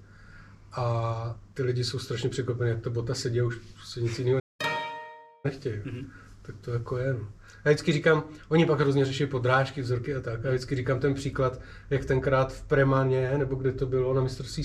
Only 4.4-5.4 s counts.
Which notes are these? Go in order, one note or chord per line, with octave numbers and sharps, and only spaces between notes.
A#4 D#5